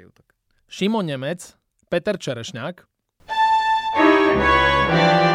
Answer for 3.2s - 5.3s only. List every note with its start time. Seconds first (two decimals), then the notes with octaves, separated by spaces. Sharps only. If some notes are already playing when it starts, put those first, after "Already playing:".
3.30 A5
3.96 D#4 E4 G4 C#5
4.36 C#2 B4 C#5
4.87 E3 F3 D4 G4 D5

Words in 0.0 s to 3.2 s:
útok. Šimon Nemec, Peter Čerešňák.